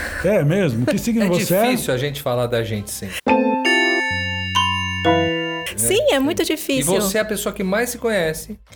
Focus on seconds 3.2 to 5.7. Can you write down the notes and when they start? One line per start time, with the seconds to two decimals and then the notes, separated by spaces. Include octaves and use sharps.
3.27 A3 B3 C4 A5 D#7
3.65 E4 F4 G4 A6 C#7 F7
4.10 F#2
4.55 B5 C6 F7
5.05 E3 B4 F5 B5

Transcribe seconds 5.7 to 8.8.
né? Sim, é muito E difícil. você é a pessoa que mais se conhece